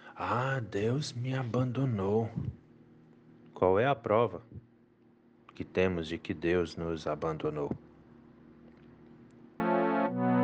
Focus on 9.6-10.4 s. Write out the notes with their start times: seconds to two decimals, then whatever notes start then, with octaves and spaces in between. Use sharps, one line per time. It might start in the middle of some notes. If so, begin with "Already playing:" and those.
Already playing: F3 A3 C#4
10.05 B2 F#3 B3